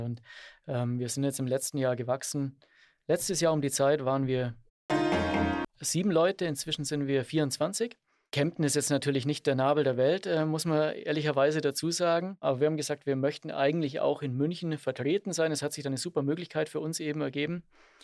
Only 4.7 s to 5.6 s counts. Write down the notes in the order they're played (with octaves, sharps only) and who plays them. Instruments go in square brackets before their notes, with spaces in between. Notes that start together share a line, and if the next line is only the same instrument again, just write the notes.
[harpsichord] D3 [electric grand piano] D#4 F4
[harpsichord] F2 [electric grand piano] C#4 D#4
[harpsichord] F2